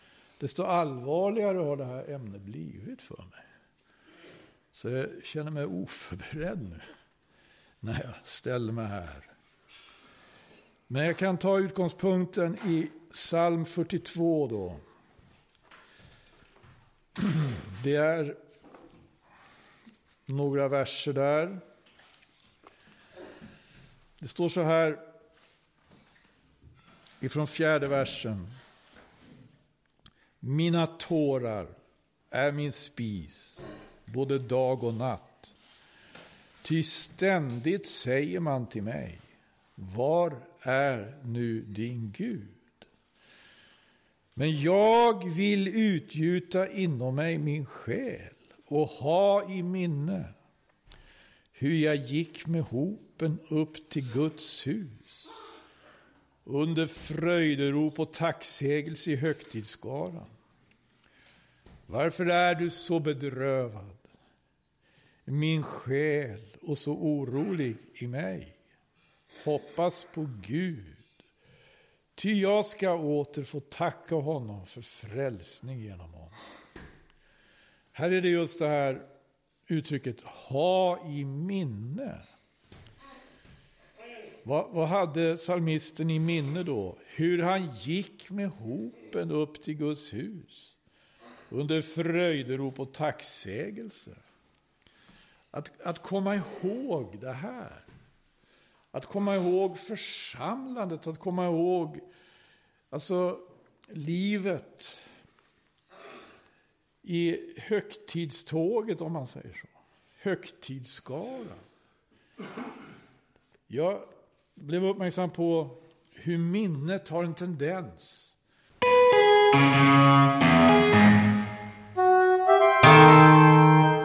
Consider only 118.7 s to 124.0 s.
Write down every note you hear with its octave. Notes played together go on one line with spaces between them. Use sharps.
B4
G#4
C#3
C#3
E2
G#4
G#2
F#4
G4 E5
G5 C6
D#3 A4